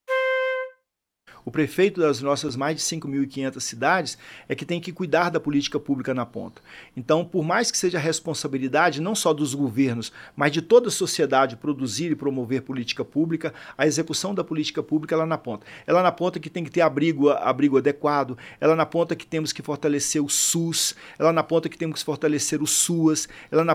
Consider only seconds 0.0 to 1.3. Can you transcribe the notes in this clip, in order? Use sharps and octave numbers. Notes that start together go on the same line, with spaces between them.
C5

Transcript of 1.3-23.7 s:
O prefeito das nossas mais de 5.500 cidades é que tem que cuidar da política pública na ponta. Então, por mais que seja responsabilidade não só dos governos, mas de toda a sociedade produzir e promover política pública, a execução da política pública é lá na ponta. Ela na ponta que tem que ter abrigo, abrigo adequado, ela na ponta que temos que fortalecer o SUS, ela na ponta que temos que fortalecer o SUAS, ela na